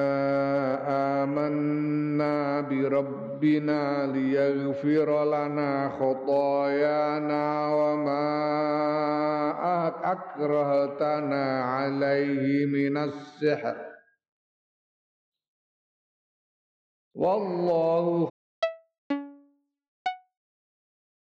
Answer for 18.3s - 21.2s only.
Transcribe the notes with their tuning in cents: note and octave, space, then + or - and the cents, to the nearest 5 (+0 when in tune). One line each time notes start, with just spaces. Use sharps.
E5 -10
C#4 +40
F#5 +0